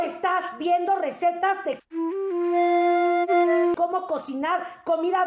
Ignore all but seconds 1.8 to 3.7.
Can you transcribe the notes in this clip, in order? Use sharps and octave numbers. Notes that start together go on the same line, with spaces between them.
E4
G4
F4
F5
G4 F5
F4
E5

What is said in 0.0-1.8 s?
estás viendo recetas de